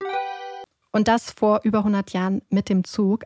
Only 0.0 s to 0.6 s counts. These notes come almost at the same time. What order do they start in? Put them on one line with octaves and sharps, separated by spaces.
G4 F#5 G5 B4